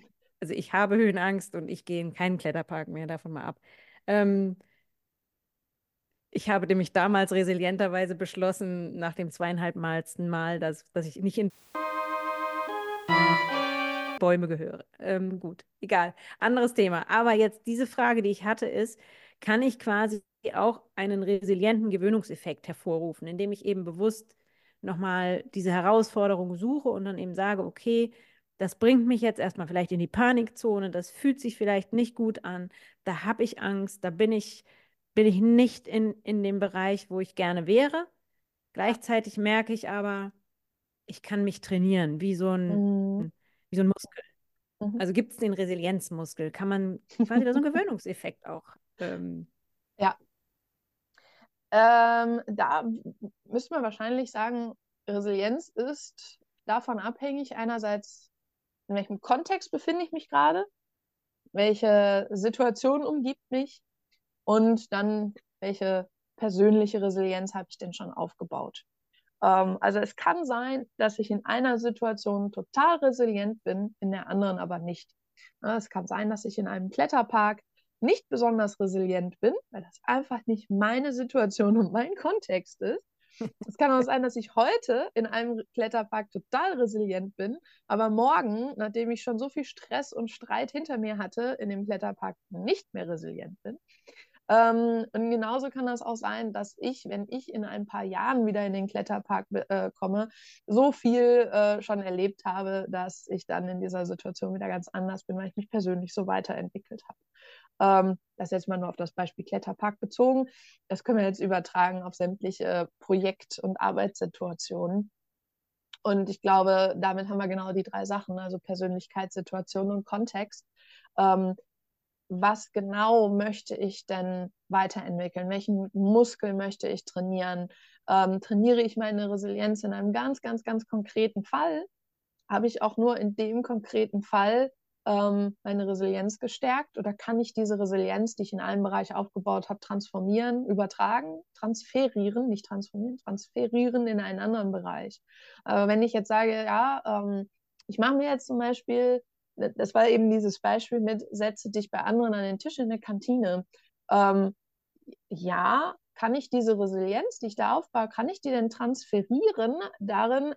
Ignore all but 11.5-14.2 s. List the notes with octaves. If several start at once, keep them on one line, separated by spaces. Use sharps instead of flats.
D#4 C5
G#4
E3 F3 D5 B5
C#4 D5 G5